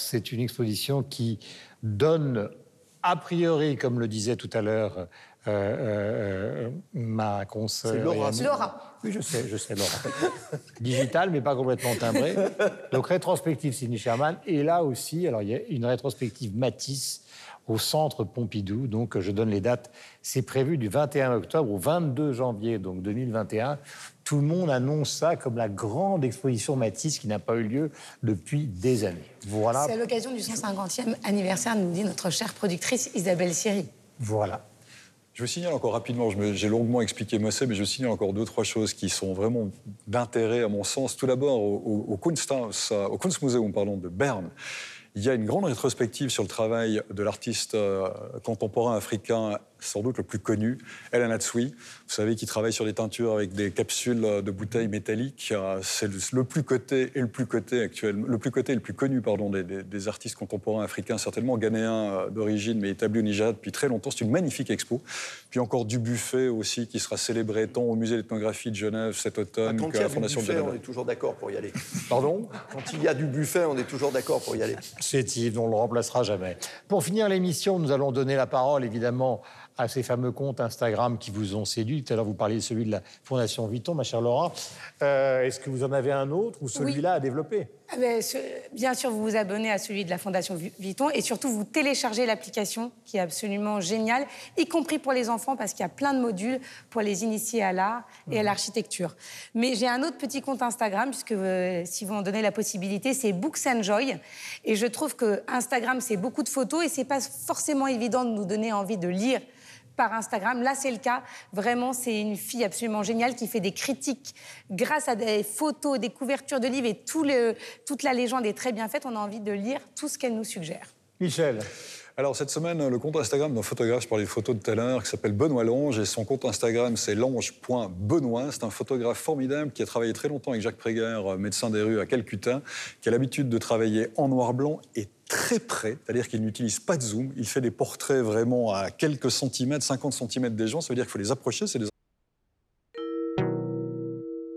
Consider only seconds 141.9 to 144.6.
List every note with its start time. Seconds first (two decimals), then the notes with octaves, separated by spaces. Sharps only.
142.94 E4 A#4
143.38 B2 D#3 F#3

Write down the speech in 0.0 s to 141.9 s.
c'est une exposition qui donne, a priori, comme le disait tout à l'heure euh, euh, ma consoeur. C'est Laura, Laura. Oui, je sais, je sais, Laura. Digital, mais pas complètement timbré. Donc, rétrospective Sidney Sherman. Et là aussi, alors, il y a une rétrospective Matisse au centre Pompidou. Donc, je donne les dates. C'est prévu du 21 octobre au 22 janvier, donc 2021. Tout le monde annonce ça comme la grande exposition Matisse qui n'a pas eu lieu depuis des années. Voilà. C'est à l'occasion du 150e anniversaire, nous dit notre chère productrice Isabelle Siri. Voilà. Je signale encore rapidement, je me- j'ai longuement expliqué Mossé, mais je signale encore deux, trois choses qui sont vraiment d'intérêt à mon sens. Tout d'abord, au, au- au Kunsthaus, au Kunstmuseum pardon, de Berne, il y a une grande rétrospective sur le travail de l'artiste euh, contemporain africain, sans doute le plus connu, El Anatsui. Vous savez, qui travaille sur des teintures avec des capsules de bouteilles métalliques. Euh, C'est le, plus coté et le plus coté actuel, le plus coté et le plus connu, pardon, des, des- des artistes contemporains africains, certainement ghanéens euh, d'origine, mais établi au Niger depuis très longtemps. C'est une magnifique expo. Puis encore du buffet aussi, qui sera célébré tant au musée d'ethnographie de Genève cet automne Quand il qu'à y la a du Fondation de buffet, on est toujours d'accord pour y aller. Pardon? Quand il y a du buffet, on est toujours d'accord pour y aller. C'est Yves, on ne le remplacera jamais. Pour finir l'émission, nous allons donner la parole évidemment à ces fameux comptes Instagram qui vous ont séduit. Tout à l'heure, vous parliez de celui de la Fondation Vuitton, ma chère Laura. Euh, Est-ce que vous en avez un autre ou celui-là à développer? Ah ben, ce- bien sûr, vous vous abonnez à celui de la Fondation Vu- Vuitton et surtout vous téléchargez l'application qui est absolument géniale, y compris pour les enfants parce qu'il y a plein de modules pour les initier à l'art et à l'architecture. Mais j'ai un autre petit compte Instagram puisque euh, si vous en donnez la possibilité, c'est Books and Joy et je trouve que Instagram c'est beaucoup de photos et c'est pas forcément évident de nous donner envie de lire par Instagram. Là, c'est le cas. Vraiment, c'est une fille absolument géniale qui fait des critiques grâce à des photos, des couvertures de livres et tout le- toute la légende est très bien faite. On a envie de lire tout ce qu'elle nous suggère. Michel Alors cette semaine, le compte Instagram d'un photographe, je parlais de photos de tout à l'heure, qui s'appelle Benoît Lange, et son compte Instagram c'est lange.benoît. C'est un photographe formidable qui a travaillé très longtemps avec Jacques Préguer, médecin des rues à Calcutta, qui a l'habitude de travailler en noir-blanc et très près, c'est-à-dire qu'il n'utilise pas de zoom, il fait des portraits vraiment à quelques centimètres, 50 centimètres des gens, ça veut dire qu'il faut les approcher, c'est des